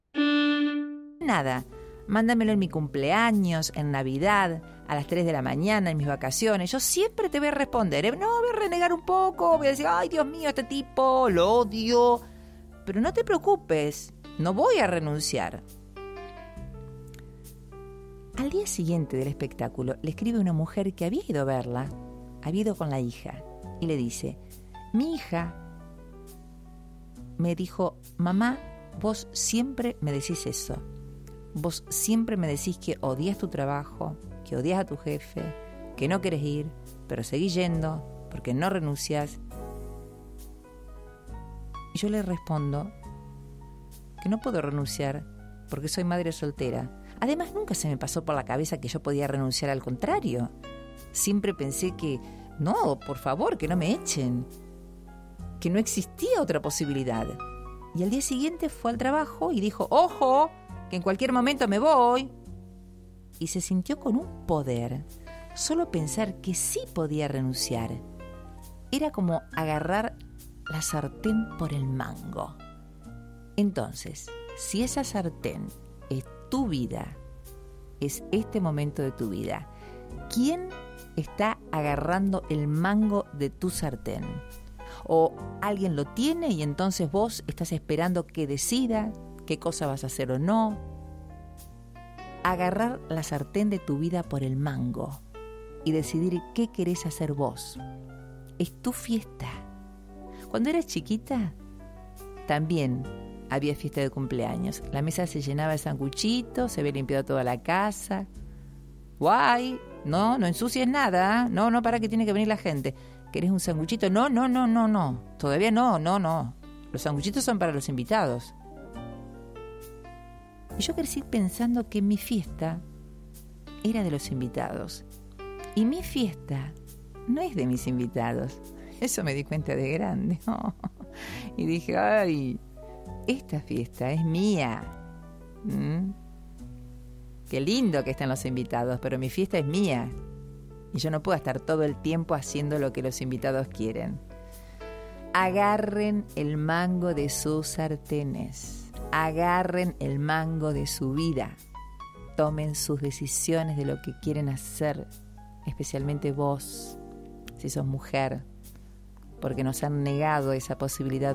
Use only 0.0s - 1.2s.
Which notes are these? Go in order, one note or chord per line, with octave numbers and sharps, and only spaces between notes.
D4